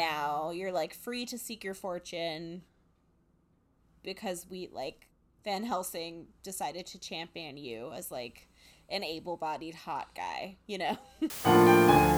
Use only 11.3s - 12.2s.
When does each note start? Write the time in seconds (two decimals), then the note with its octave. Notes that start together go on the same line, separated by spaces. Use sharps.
11.44 A2 F3 A#3 D4 F4 F#5
11.66 G5
11.87 D2 D3 F3 G#5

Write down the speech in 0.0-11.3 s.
now you're like free to seek your fortune because we like Van Helsing decided to champion you as like an able-bodied hot guy, you know.